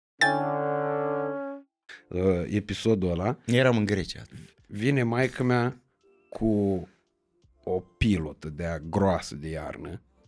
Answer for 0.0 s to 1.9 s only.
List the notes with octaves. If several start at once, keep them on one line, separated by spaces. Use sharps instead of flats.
D3 C#4 E4 G5 G#5 A6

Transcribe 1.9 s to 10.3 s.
uh, episodul ăla. Eram în Grecia. Vine maica mea cu o pilotă de aia groasă de iarnă,